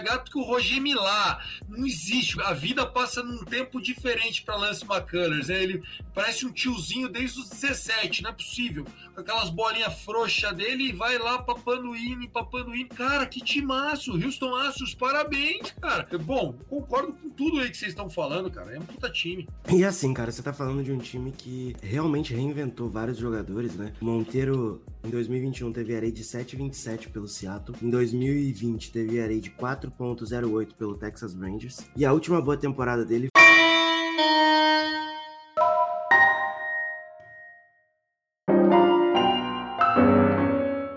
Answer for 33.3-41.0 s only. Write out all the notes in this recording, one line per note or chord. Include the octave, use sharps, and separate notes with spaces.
E4 C#6 A#6 D7
D#4
D#5 F5 B5 E6
G5 A#5 C6 A#6
F3 G3 C#4 D#4
D4 F4 F5 A#5 B5
B1 G5 C6 F7
F5 E6
E2 G2 B3 C#4
C#4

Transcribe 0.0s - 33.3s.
gato que o Roger Milá. Não existe. A vida passa num tempo diferente para Lance McCullers, né? Ele parece um tiozinho desde os 17, não é possível. Com aquelas bolinhas frouxas dele e vai lá papando hino, papando hino. Cara, que timaço! Houston Astros, parabéns, cara. Bom, concordo com tudo aí que vocês estão falando, cara. É um puta time. E assim, cara, você tá falando de um time que realmente reinventou vários jogadores, né? Monteiro, em 2021, teve array de 7,27 pelo Seattle. Em 2020, teve array de 4,08 pelo Texas Rangers. E a última boa temporada dele